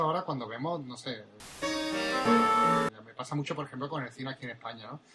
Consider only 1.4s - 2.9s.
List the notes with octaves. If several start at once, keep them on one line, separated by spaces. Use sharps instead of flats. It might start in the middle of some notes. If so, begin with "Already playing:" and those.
D#4 C#5
G3 A#3
C4
G2 A#3 A4 C#5
C#3 E3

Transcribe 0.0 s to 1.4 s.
ahora cuando vemos, no sé,